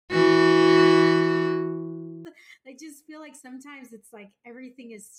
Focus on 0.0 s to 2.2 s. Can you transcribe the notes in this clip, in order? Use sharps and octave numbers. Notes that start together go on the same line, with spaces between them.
E3 F#4